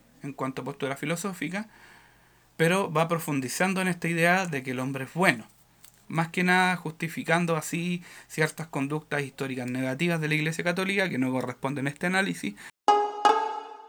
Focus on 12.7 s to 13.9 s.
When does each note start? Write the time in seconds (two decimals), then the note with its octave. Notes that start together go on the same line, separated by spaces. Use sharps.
12.88 G#4
13.25 G#4
13.29 A4